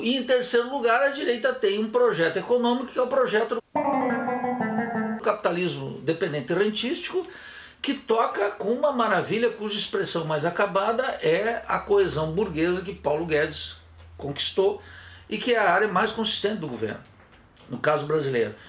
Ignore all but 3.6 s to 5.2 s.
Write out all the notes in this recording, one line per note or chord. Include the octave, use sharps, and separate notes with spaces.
D4
C#4
C4
B3
A#3
B3
B3
A3
A#3
A3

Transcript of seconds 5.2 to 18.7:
capitalismo dependente rentístico, que toca com uma maravilha cuja expressão mais acabada é a coesão burguesa que Paulo Guedes conquistou e que é a área mais consistente do governo, no caso brasileiro,